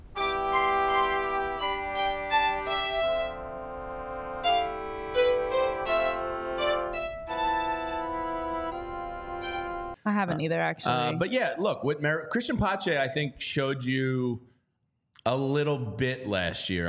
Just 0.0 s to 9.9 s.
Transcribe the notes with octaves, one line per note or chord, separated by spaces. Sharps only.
G3 B3 E4 G4 D6
C6
C6
G3 D4 G4 B5
G5
A5
E5
D3 F3 C4
D3 A3 E4 G4 F5
B4
C5
C3 F3 A3 C4 F4 E5
D5
E5
F3 B3 E4 A5
B2 G3 C4 F4
G5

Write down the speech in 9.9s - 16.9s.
I haven't either actually. Uh, but yeah, look, what Mer- Christian Pache, I think showed you a little bit last year.